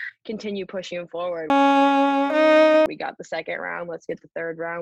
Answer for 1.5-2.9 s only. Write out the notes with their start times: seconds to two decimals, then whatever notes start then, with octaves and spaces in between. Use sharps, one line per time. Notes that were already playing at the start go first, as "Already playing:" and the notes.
Already playing: C#4
2.33 D#4